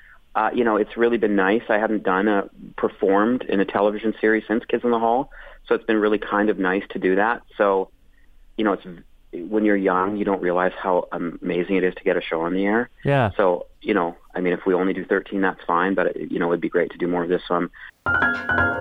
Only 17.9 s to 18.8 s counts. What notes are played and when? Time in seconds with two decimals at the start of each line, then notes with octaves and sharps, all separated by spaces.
18.06 F6
18.14 F#6
18.22 F6 G#6
18.49 F#6
18.58 F6 G#6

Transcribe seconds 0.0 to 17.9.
uh, you know, it's really been nice. I haven't done a performed in a television series since Kids in the Hall, so it's been really kind of nice to do that. So, you know, it's when you're young, you don't realize how amazing it is to get a show on the air. Yeah. So, you know, I mean, if we only do 13, that's fine. But you know, it'd be great to do more of this. So I'm,